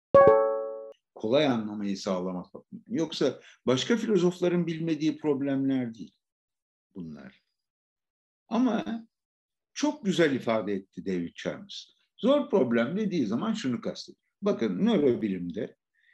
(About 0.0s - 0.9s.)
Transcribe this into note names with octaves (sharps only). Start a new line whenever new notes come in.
C#5
G5
A4